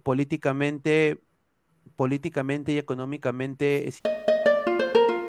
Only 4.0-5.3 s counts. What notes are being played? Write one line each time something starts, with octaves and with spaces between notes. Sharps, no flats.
D#5
D#5
D5
F4
C5
A#4
F4